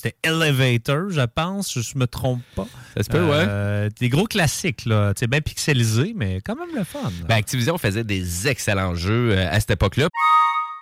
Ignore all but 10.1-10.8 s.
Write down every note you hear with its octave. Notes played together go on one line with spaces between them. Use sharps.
A#5 C#6 D#6